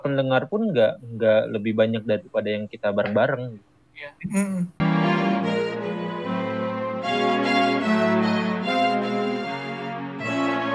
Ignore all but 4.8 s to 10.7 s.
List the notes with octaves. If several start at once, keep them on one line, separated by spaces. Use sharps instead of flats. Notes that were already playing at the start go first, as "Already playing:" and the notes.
Already playing: E3 G3 A#3 C#4
F4
A#2 F3 G#3 A#4
B4
A2 F#3 A3 C4
B2 G#3 C#4 F5
F5
A2 F#3 A3 E5
D#5
B2 G#3 C4 F5
F5
C#3 F#3 A#3
A#2 F3 A3 C#4 E5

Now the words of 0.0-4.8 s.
pendengar pun nggak nggak lebih banyak daripada yang kita bareng-bareng. Mm,